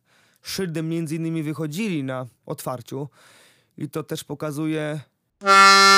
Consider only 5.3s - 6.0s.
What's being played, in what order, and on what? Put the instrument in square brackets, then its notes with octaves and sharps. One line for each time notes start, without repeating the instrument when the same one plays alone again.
[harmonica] G3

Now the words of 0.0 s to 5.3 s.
szyldem między innymi wychodzili na otwarciu i to też pokazuje